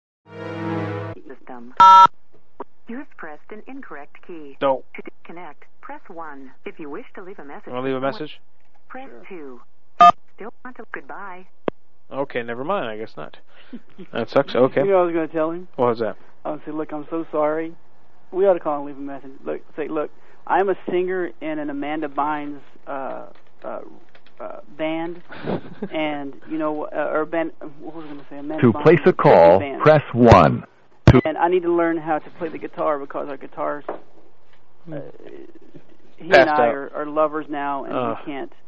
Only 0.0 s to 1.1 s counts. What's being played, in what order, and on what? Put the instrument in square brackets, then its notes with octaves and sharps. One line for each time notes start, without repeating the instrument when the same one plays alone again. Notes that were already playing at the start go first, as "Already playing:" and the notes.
[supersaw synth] G#2 E3 A#4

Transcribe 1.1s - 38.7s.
system. You have pressed an incorrect key. No. To disconnect, press 1. If you wish to leave a message, Want to leave a message? press 2. Still want to goodbye. Okay, never mind. I guess not. That sucks. Okay. You know what I was going to tell him? What was that? I would say, look, I'm so sorry. We ought to call and leave a message. Look, say, look, I'm a singer in an Amanda Bynes uh, uh, uh, band, and you know, uh, or band. What was I going to say? Amanda To Bynes place a call, press 1. To And I need to learn how to play the guitar because our guitars. Uh, he Passed and I are, are lovers now, and Ugh. we can't.